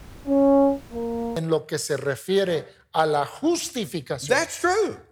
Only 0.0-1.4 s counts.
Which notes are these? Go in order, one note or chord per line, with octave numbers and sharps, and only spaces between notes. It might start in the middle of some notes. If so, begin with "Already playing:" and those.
C#4
A#3